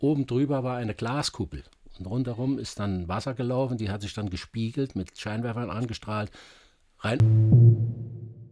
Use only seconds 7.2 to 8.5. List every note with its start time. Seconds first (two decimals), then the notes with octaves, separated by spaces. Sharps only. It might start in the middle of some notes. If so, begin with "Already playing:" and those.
Already playing: A2
7.52 A#2